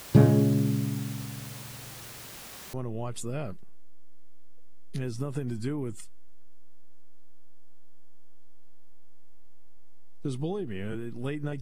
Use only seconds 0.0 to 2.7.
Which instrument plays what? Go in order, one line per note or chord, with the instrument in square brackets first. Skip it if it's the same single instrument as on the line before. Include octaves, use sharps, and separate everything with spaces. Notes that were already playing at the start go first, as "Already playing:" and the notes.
[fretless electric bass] A#2 C#3 G#3